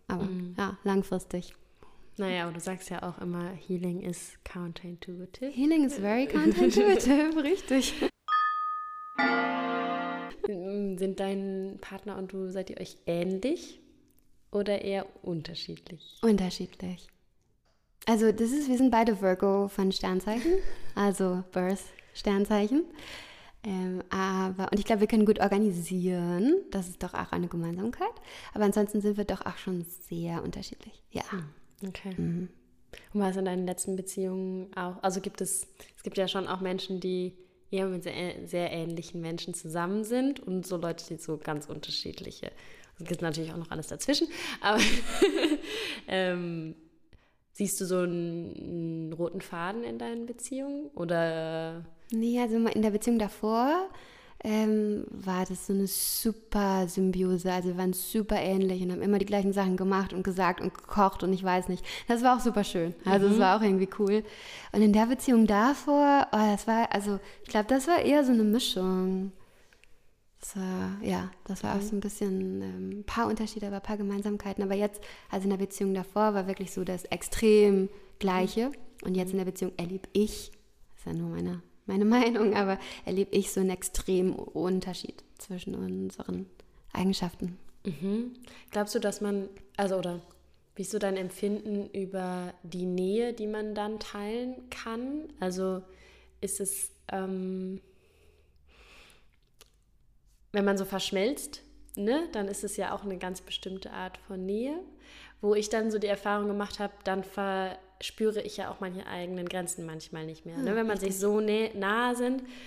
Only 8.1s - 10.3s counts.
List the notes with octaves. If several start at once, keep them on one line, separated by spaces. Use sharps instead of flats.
D#6 A6
F3 A#3 C4 D4 G#5 B6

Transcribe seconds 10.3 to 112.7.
Sind dein Partner und du, seid ihr euch ähnlich oder eher unterschiedlich? Unterschiedlich. Also das ist, wir sind beide Virgo von Sternzeichen, also Birth Sternzeichen. Ähm, aber, und ich glaube, wir können gut organisieren. Das ist doch auch eine Gemeinsamkeit. Aber ansonsten sind wir doch auch schon sehr unterschiedlich. Ja. Hm, okay. Mhm. Und war es in deinen letzten Beziehungen auch? Also gibt es, es gibt ja schon auch Menschen, die eher mit sehr, sehr ähnlichen Menschen zusammen sind und so Leute, die so ganz unterschiedliche. Es gibt natürlich auch noch alles dazwischen. Aber ähm, siehst du so einen, einen roten Faden in deinen Beziehungen? Oder Nee, also in der Beziehung davor ähm, war das so eine super Symbiose. Also wir waren super ähnlich und haben immer die gleichen Sachen gemacht und gesagt und gekocht und ich weiß nicht. Das war auch super schön. Also es mhm. war auch irgendwie cool. Und in der Beziehung davor, oh, das war, also ich glaube, das war eher so eine Mischung. Das war, ja, das war mhm. auch so ein bisschen ähm, ein paar Unterschiede, aber ein paar Gemeinsamkeiten. Aber jetzt, also in der Beziehung davor, war wirklich so das extrem Gleiche. Und jetzt in der Beziehung erlebe ich, das ist ja nur meine meine Meinung, aber erlebe ich so einen extremen Unterschied zwischen unseren Eigenschaften. Mhm. Glaubst du, dass man, also oder wie ist so dein Empfinden über die Nähe, die man dann teilen kann? Also ist es, ähm, wenn man so verschmelzt, ne, dann ist es ja auch eine ganz bestimmte Art von Nähe, wo ich dann so die Erfahrung gemacht habe, dann ver spüre ich ja auch meine eigenen Grenzen manchmal nicht mehr. Ne? Hm, Wenn man sich so nah sind,